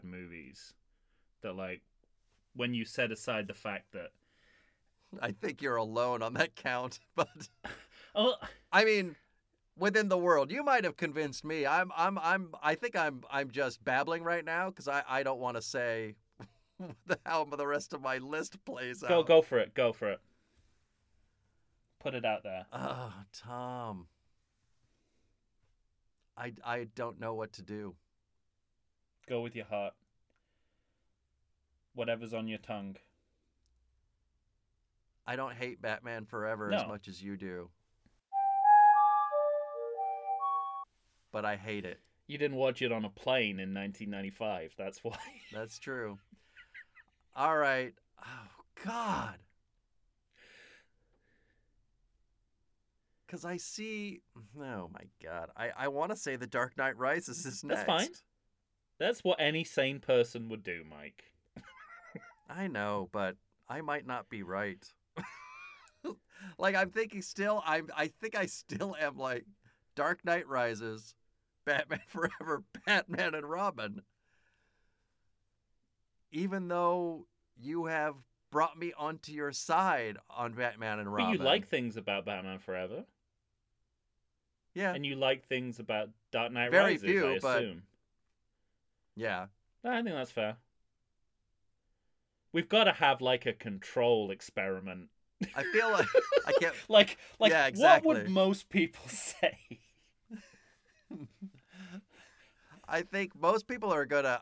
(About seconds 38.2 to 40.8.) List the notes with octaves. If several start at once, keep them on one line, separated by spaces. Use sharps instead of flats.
G5
G#5
D6
D5
A#4
G5
C#6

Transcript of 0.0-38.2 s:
movies. That like, when you set aside the fact that, I think you're alone on that count. But oh, I mean, within the world, you might have convinced me. I'm I'm I'm I think I'm I'm just babbling right now because I I don't want to say the- how the rest of my list plays out. go go for it, go for it. Put it out there. Oh, Tom. I, I don't know what to do. Go with your heart. whatever's on your tongue. I don't hate Batman Forever as much as you do,